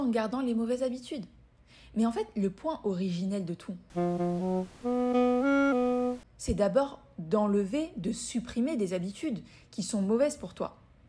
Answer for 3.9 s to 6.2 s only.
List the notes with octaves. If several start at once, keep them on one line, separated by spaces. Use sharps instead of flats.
F3
F3
F#3
B3
B3
C#4
B3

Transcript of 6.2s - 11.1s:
c'est d'abord d'enlever, de supprimer des habitudes qui sont mauvaises pour toi.